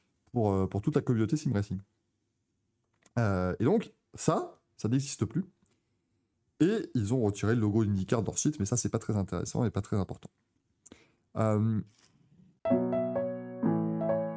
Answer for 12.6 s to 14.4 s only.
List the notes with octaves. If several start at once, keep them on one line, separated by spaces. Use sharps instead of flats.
E5
B2 F#3 C#5
E5
C#5
A2 E3
E5
C#5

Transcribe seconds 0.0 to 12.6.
pour, euh, pour toute la communauté sim racing. Euh, et donc, ça, ça n'existe plus. Et ils ont retiré le logo IndyCar de leur site, mais ça, c'est pas très intéressant et pas très important. Euh,